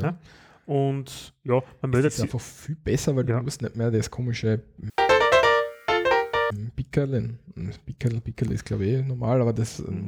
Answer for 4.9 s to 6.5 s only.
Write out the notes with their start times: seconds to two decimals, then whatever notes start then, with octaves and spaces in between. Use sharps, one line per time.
4.98 G4 A#4
5.09 A4 C5
5.20 A#4 D5
5.32 C5 E5
5.43 A#4 D5
5.88 F4 A4
6.05 C5
6.11 G4 A#4
6.33 A#4 D5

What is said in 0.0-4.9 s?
ja. Und ja, man meldet sich. Das ist einfach viel besser, weil ja. du musst nicht mehr das komische